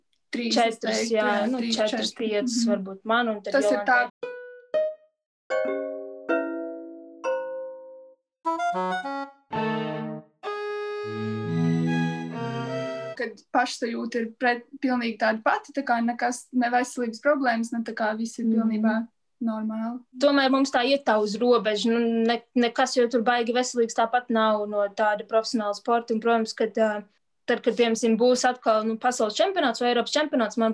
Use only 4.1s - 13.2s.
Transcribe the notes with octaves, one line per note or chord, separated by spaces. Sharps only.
B4
D#5
C5 C#5 D#5 G5 C#6
C#4 G4
C#4 E4 B4 C#5 E5
C5 A#5 C6
E4
F5
F#3
F#5
C#4
D#3 A3 A5
G#4
A2
E3 B3 B6
G#5
C3 A#3 A#4 G6
E5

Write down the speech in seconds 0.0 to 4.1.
trīs, četras, jā, jā, nu, trīs, četras, četri. piecas, Mhm. varbūt man. Tas ir tā, Jolantai.